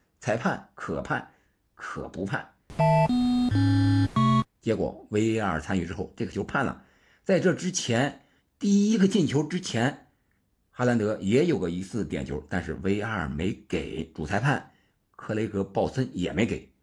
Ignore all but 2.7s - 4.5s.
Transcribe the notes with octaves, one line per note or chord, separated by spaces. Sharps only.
D#3 E5 A5
B3
G#2 C#4
C3 A3 C#6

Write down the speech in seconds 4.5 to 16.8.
结果 VAR 参与之后，这个球判了。在这之前，第一个进球之前，哈兰德也有个疑似点球，但是 V R 没给，主裁判 克雷格鲍森也没给。